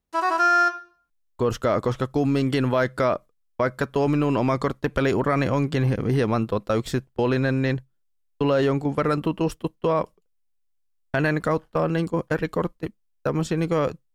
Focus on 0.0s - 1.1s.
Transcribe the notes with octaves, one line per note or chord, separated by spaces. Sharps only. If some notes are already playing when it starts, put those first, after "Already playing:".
E4
F#4
E4
F4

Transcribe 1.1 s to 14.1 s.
koska, koska kumminkin vaikka, vaikka tuo minun oma korttipeliurani onkin hieman tuota yksipuolinen, niin tulee jonkun verran tutustuttua hänen kauttaan niin eri kortti, tämmöisiä niin kuin,